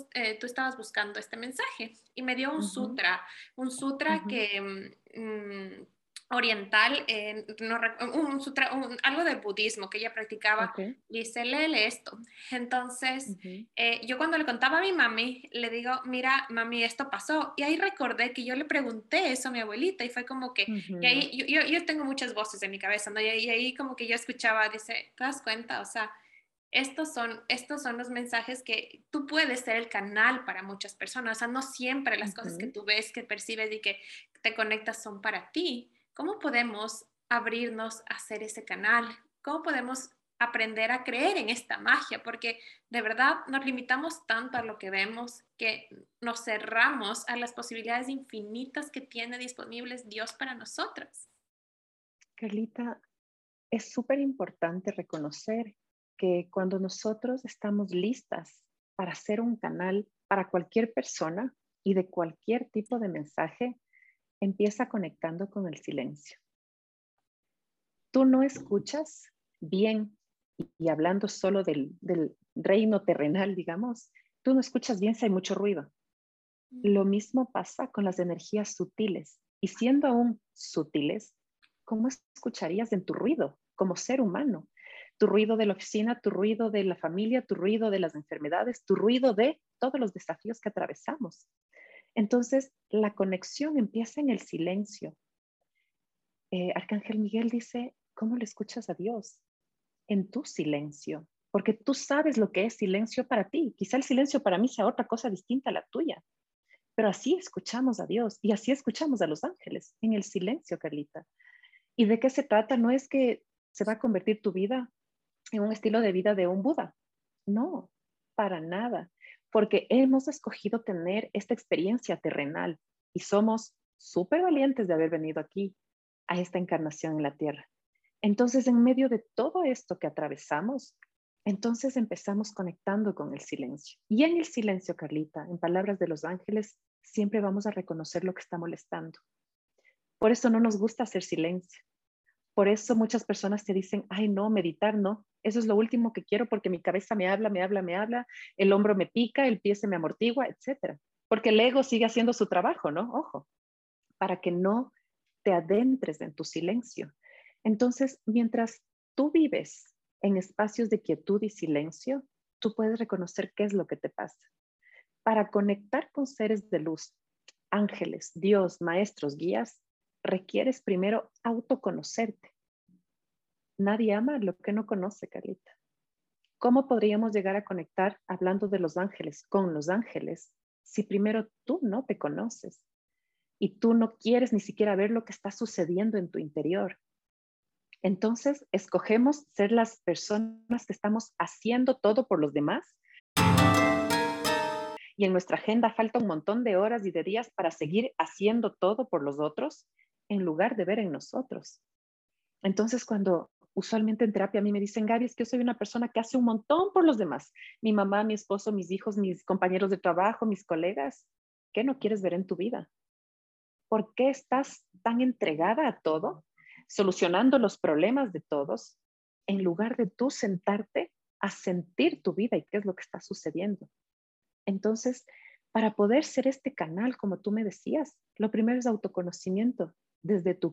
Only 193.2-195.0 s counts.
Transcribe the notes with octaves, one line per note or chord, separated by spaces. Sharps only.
F2 G#2 C3 F3 A3
D4 F#4 G4 E5
C5 E5
A#4 G#5
D#4 A4 D#5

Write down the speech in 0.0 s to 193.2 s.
eh, tú estabas buscando este mensaje, y me dio un sutra, un sutra que mm, oriental, eh, un, sutra, algo del budismo que ella practicaba, dice, léele esto. Entonces, eh, yo cuando le contaba a mi mami, le digo, mira, mami, esto pasó. Y ahí recordé que yo le pregunté eso a mi abuelita y fue como que, y ahí yo, yo, tengo muchas voces en mi cabeza, ¿no? Y, y, ahí como que yo escuchaba, dice, ¿te das cuenta? O sea, estos son, estos son los mensajes que tú puedes ser el canal para muchas personas. O sea, no siempre las cosas que tú ves, que percibes y que te conectas son para ti ¿Cómo podemos abrirnos a hacer ese canal? ¿Cómo podemos aprender a creer en esta magia? Porque de verdad nos limitamos tanto a lo que vemos que nos cerramos a las posibilidades infinitas que tiene disponibles Dios para nosotros. Carlita, es súper importante reconocer que cuando nosotros estamos listas para ser un canal para cualquier persona y de cualquier tipo de mensaje, empieza conectando con el silencio. Tú no escuchas bien y, hablando solo del, reino terrenal, digamos, tú no escuchas bien si hay mucho ruido. Lo mismo pasa con las energías sutiles. Y siendo aún sutiles, ¿cómo escucharías en tu ruido como ser humano? Tu ruido de la oficina, tu ruido de la familia, tu ruido de las enfermedades, tu ruido de todos los desafíos que atravesamos. Entonces, la conexión empieza en el silencio. Eh, Arcángel Miguel dice, ¿cómo le escuchas a Dios? En tu silencio, porque tú sabes lo que es silencio para ti. Quizá el silencio para mí sea otra cosa distinta a la tuya, pero así escuchamos a Dios y así escuchamos a los ángeles, en el silencio, Carlita. ¿Y de qué se trata? No es que se va a convertir tu vida en un estilo de vida de un Buda. No, para nada porque hemos escogido tener esta experiencia terrenal y somos súper valientes de haber venido aquí a esta encarnación en la tierra. Entonces, en medio de todo esto que atravesamos, entonces empezamos conectando con el silencio. Y en el silencio, Carlita, en palabras de los ángeles, siempre vamos a reconocer lo que está molestando. Por eso no nos gusta hacer silencio. Por eso muchas personas te dicen, ay, no, meditar no. Eso es lo último que quiero porque mi cabeza me habla, me habla, me habla, el hombro me pica, el pie se me amortigua, etc. Porque el ego sigue haciendo su trabajo, ¿no? Ojo, para que no te adentres en tu silencio. Entonces, mientras tú vives en espacios de quietud y silencio, tú puedes reconocer qué es lo que te pasa. Para conectar con seres de luz, ángeles, Dios, maestros, guías, requieres primero autoconocerte. Nadie ama lo que no conoce, Carlita. ¿Cómo podríamos llegar a conectar hablando de los ángeles con los ángeles si primero tú no te conoces y tú no quieres ni siquiera ver lo que está sucediendo en tu interior? Entonces, escogemos ser las personas que estamos haciendo todo por los demás